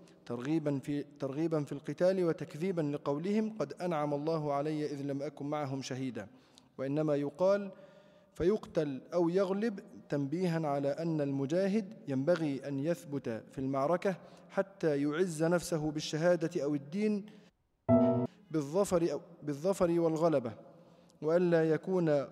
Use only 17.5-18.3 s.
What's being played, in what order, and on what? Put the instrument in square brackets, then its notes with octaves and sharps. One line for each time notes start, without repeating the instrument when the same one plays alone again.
[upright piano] B2 A#3 E5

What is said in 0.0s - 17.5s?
ترغيبا في ترغيبا في القتال وتكذيبا لقولهم قد أنعم الله علي إذ لم أكن معهم شهيدا. وإنما يقال فيقتل أو يغلب تنبيها على أن المجاهد ينبغي أن يثبت في المعركة حتى يعز نفسه بالشهادة أو الدين